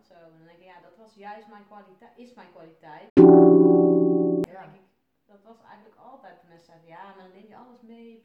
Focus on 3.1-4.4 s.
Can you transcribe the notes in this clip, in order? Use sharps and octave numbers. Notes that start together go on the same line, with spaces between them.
F3 C#4 D4 E4 F#4 G4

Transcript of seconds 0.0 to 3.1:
Zo, en dan denk ik, ja, dat was juist mijn kwaliteit, is mijn kwaliteit.